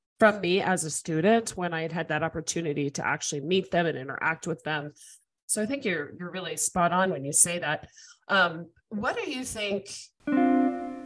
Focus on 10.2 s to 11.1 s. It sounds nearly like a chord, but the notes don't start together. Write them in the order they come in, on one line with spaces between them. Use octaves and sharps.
D4 C4 F4